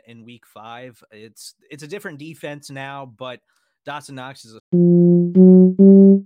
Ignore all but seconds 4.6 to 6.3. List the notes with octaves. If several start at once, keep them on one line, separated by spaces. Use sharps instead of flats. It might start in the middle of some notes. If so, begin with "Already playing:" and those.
F3
F#3
G3